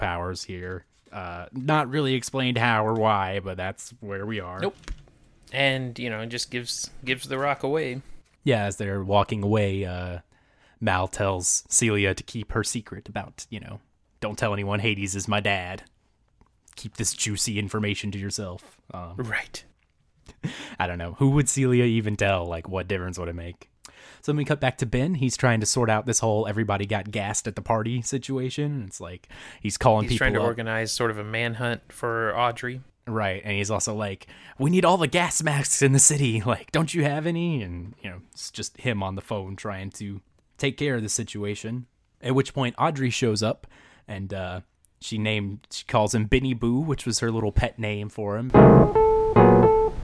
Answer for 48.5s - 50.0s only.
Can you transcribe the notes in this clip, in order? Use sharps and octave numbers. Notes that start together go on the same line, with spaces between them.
C#2 C3 D#3 F#3 A3 G#4
A4
A#2 F#3 B3 G#4
A4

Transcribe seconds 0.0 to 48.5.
powers here. Uh, not really explained how or why, but that's where we are. Nope. And, you know, it just gives gives the rock away. Yeah, as they're walking away, uh, Mal tells Celia to keep her secret about, you know, don't tell anyone Hades is my dad. Keep this juicy information to yourself. Um, Right. I don't know. Who would Celia even tell? Like, what difference would it make? So then we cut back to Ben. He's trying to sort out this whole everybody got gassed at the party situation. It's like he's calling He's people trying to up. organize sort of a manhunt for Audrey. Right. And he's also like, we need all the gas masks in the city. Like, don't you have any? And, you know, it's just him on the phone trying to take care of the situation. At which point, Audrey shows up and, uh, she named she calls him Benny Boo, which was her little pet name for him